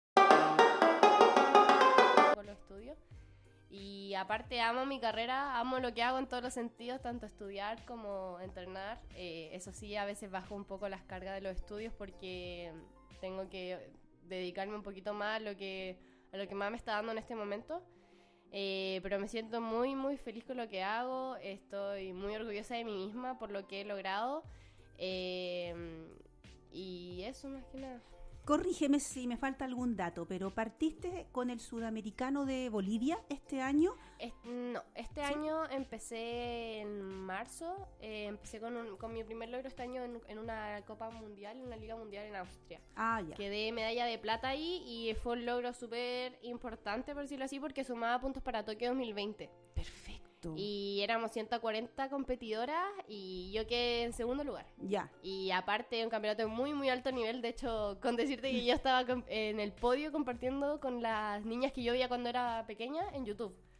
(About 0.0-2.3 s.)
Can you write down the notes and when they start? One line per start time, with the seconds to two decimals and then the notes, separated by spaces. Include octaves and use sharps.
0.17 G4
0.31 D#3
0.59 A#4
0.82 E4
1.03 G#4
1.21 A#4
1.37 C#4
1.55 G#4
1.69 C#4
1.81 C5
1.98 B4
2.17 D4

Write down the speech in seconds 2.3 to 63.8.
con los estudios. Y aparte amo mi carrera, amo lo que hago en todos los sentidos, tanto estudiar como entrenar. Eh, eso sí, a veces bajo un poco las cargas de los estudios porque tengo que dedicarme un poquito más a lo que, a lo que más me está dando en este momento. Eh, pero me siento muy, muy feliz con lo que hago. Estoy muy orgullosa de mí misma por lo que he logrado. Eh, y eso más que nada. Corrígeme si me falta algún dato, pero ¿partiste con el sudamericano de Bolivia este año? no, este año empecé en marzo, eh, empecé con, con, mi primer logro este año en, una Copa Mundial, en una Liga Mundial en Austria. Ah, ya. Quedé medalla de plata ahí y fue un logro súper importante, por decirlo así, porque sumaba puntos para Tokio 2020. Perfecto. Y éramos 140 competidoras y yo quedé en segundo lugar. Ya. Y aparte, un campeonato de muy, muy alto nivel. De hecho, con decirte que yo estaba en el podio compartiendo con las niñas que yo veía cuando era pequeña en YouTube.